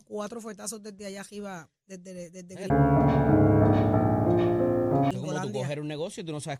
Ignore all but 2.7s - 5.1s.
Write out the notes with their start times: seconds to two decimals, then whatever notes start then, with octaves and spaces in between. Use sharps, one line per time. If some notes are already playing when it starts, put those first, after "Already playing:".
Already playing: D2 C#3
2.96 A#1
3.29 G#2
3.61 A#1
3.93 A#1
4.26 F3
4.59 C4
4.91 C#3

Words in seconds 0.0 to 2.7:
cuatro fuetazos desde allá arriba, desde, desde Eh,